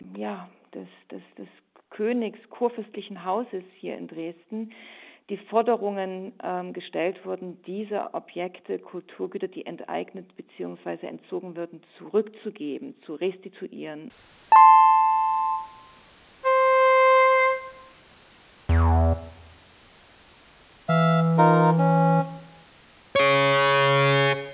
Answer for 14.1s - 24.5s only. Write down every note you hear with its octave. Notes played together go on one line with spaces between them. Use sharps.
A5 C6
C5
E2
E3 E5 F5
D#4 F4 A#4
C#4
G#4 C#5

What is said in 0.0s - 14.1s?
ja, des, des, des Königs kurfürstlichen Hauses hier in Dresden die Forderungen ähm, gestellt wurden, diese Objekte, Kulturgüter, die enteignet bzw. entzogen würden, zurückzugeben, zu restituieren.